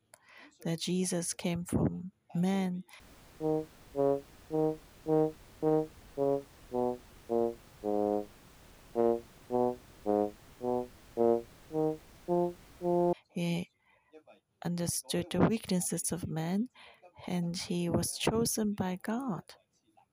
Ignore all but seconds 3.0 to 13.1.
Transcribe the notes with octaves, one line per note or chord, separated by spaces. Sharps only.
D#3
C#3
D#3
D#3
D#3
C#3
B2
A#2
G#2
A#2
B2
G#2
B2
A#2
D#3
F3
F3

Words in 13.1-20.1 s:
He understood the weaknesses of man, and he was chosen by God.